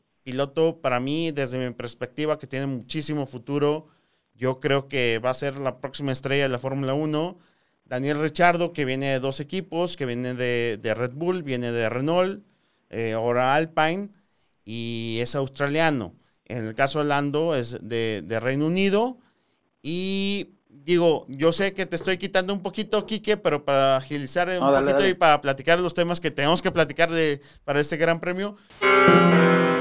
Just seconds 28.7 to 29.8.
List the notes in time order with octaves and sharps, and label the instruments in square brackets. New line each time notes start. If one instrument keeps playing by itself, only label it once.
[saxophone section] C3 G3 G#4
[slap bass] F3
[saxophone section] C3 D#3 E3